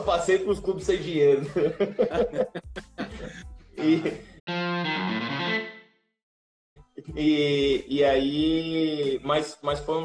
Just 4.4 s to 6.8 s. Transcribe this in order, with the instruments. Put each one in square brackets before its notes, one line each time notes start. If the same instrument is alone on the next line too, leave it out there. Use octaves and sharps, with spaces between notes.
[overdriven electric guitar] F3
D#3
F#2
A2
A#2
C#3
F3
A3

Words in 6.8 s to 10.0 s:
e, e aí. Mas, mas foi um